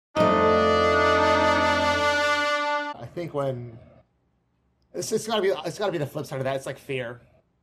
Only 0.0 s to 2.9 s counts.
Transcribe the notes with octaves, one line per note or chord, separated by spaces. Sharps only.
F2 A3 D4 D#4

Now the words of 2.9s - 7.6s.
I think when it's, it's gotta be it's gotta be the flip side of that. It's like fear.